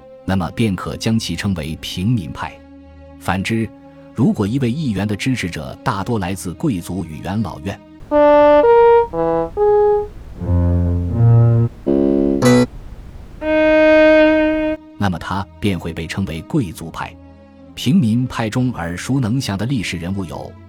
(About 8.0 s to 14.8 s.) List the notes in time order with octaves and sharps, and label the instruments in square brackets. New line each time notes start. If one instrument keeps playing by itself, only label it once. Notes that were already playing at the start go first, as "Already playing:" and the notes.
[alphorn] D4
A#4
E3
G#4
[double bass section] F2
A#2
[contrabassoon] C#2
[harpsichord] B1 B4
[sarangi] D#4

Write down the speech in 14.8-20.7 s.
那么他便会被称为贵族派。平民派中耳熟能详的历史人物有